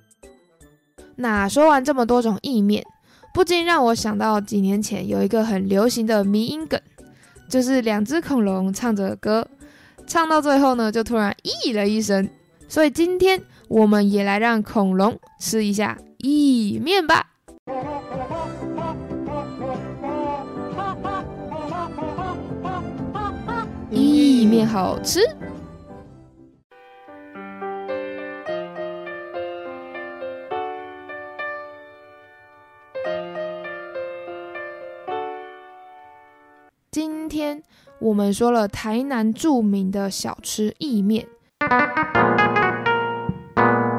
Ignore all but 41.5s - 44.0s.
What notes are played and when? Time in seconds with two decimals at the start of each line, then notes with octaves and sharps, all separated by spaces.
41.61 D4
41.71 B3
41.79 D4
41.97 D#4
42.15 A#2 F3 G#3 B3 F4
42.38 G#4
42.56 G#4
42.62 F#4
42.86 A#4
43.57 A#2 G#3 B3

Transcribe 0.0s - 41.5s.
那说完这么多种意面，不禁让我想到几年前有一个很流行的迷因梗，就是两只恐龙唱着歌，唱到最后呢，就突然咦了一声。所以今天我们也来让恐龙吃一下意面吧。意面好吃。我们说了台南著名的小吃意面，